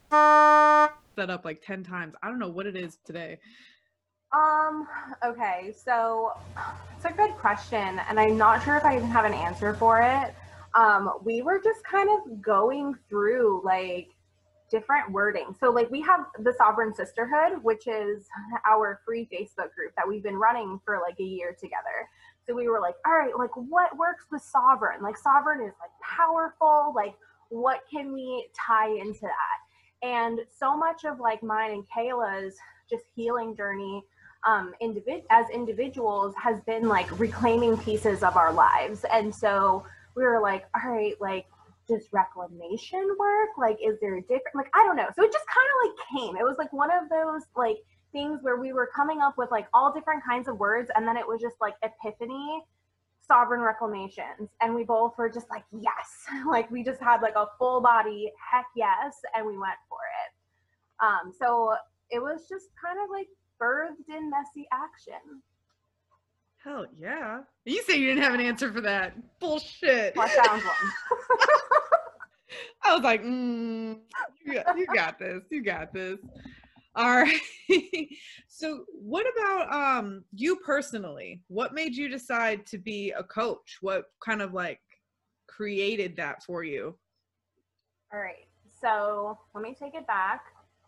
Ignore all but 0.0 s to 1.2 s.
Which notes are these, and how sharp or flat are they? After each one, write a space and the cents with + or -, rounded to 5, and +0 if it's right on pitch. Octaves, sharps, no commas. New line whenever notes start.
D4 +45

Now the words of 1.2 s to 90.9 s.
that up like 10 times. I don't know what it is today. Um, okay, so it's a good question, and I'm not sure if I even have an answer for it. Um, we were just kind of going through like different wording. So, like, we have the Sovereign Sisterhood, which is our free Facebook group that we've been running for like a year together. So, we were like, all right, like, what works with Sovereign? Like, Sovereign is like powerful. Like, what can we tie into that? And so much of like mine and Kayla's just healing journey um, individ- as individuals has been like reclaiming pieces of our lives. And so we were like, all right, like does reclamation work? Like, is there a different, like, I don't know. So it just kind of like came. It was like one of those like things where we were coming up with like all different kinds of words. And then it was just like epiphany, sovereign reclamations. And we both were just like, yes. like, we just had like a full body, heck yes. And we went for it. Um, so it was just kind of like birthed in messy action. Hell yeah. You say you didn't have an answer for that. Bullshit. I found one. I was like, mm, you, got, you got this. You got this. All right. so what about um you personally? What made you decide to be a coach? What kind of like created that for you? All right. So let me take it back